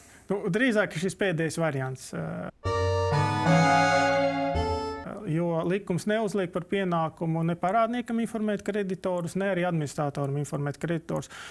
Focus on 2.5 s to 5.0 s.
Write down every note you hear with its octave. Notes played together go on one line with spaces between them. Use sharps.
F#2 A#4 D5
G#2 D3 B3 B4 A5
E3 C#4 G#4 F5 F#5 G#5
E2 A4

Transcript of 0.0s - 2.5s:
Nu, drīzāk šis pēdējais variants, eh,